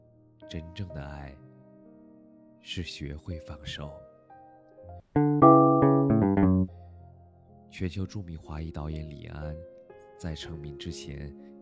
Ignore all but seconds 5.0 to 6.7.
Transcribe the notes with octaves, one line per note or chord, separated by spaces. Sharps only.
D3
C#3 E4 B4 E5 G5 D6
C#3
A2
G2
G2
F#2